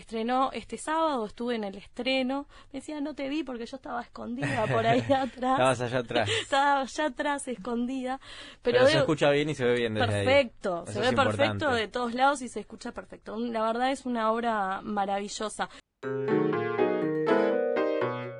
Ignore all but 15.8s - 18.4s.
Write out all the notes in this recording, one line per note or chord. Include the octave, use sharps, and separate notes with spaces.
C3 G#4
D#3 F#3 A3 A4
A#2
F#3 B3 D#4 G#4
D#3 A#4
A#4
G#3 B3 E4 A4 C5
D5
B3
D#4 G4 C5
B2 C#5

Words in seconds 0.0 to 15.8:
estrenó este sábado, estuve en el estreno, me decía, no te vi porque yo estaba escondida por ahí atrás. Estabas allá atrás. estaba allá atrás, escondida. Pero, se escucha bien y se ve bien desde Perfecto, se ve perfecto de todos lados y se escucha perfecto. La verdad es una obra maravillosa.